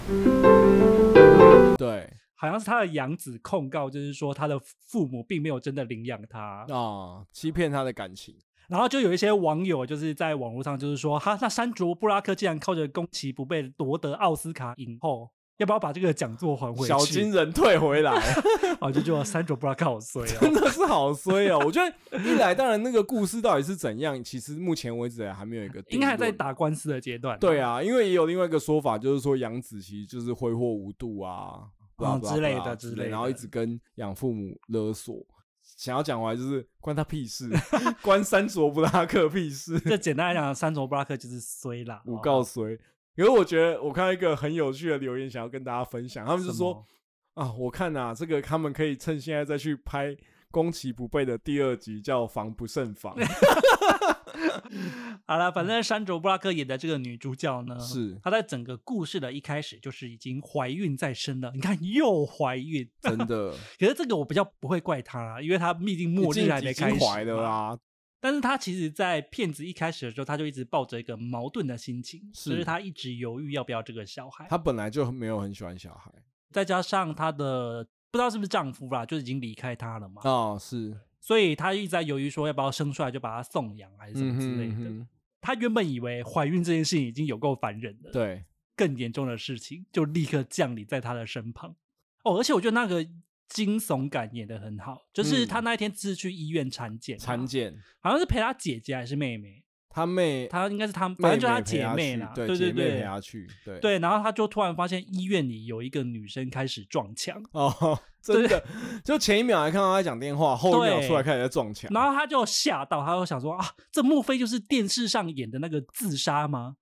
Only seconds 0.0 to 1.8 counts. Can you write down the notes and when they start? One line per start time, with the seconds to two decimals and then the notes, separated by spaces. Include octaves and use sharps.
0.08 G3
0.26 C4
0.43 G3 A4 C5
0.62 G3
0.80 A3
0.98 A3
1.15 D#3 G4 B4
1.33 F#3
1.39 A4 C5
1.51 B3 G4 B4